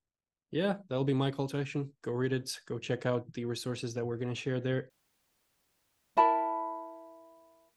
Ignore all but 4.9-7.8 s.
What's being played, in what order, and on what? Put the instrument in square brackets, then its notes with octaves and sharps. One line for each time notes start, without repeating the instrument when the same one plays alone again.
[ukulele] E4 A#4 A5 B5